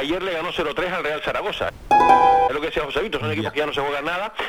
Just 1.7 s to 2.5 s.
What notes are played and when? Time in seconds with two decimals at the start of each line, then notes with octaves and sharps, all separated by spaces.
1.91 G#5
2.00 B4
2.09 G5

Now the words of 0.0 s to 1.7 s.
ayer le ganó 0-3 al Real Zaragoza.